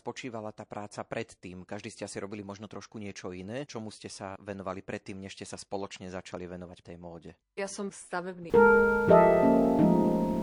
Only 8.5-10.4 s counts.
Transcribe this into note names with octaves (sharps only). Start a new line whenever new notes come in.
G#3 A4 A#4
F3 G4 A4 D#5 E5
A#3 C#4
F3 G#3 A3 D#4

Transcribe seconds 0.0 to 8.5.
počívala tá práca predtým? Každý ste asi robili možno trošku niečo iné. Čomu ste sa venovali predtým, než ste sa spoločne začali venovať tej móde? Ja som stavebný